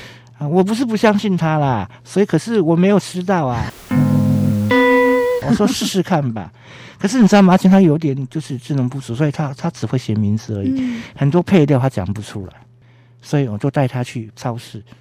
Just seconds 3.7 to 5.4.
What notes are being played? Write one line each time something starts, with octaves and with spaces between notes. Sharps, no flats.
G#2 D3 B3
C4 B4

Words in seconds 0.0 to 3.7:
啊，我不是不相信他啦，所以可是我没有吃到啊。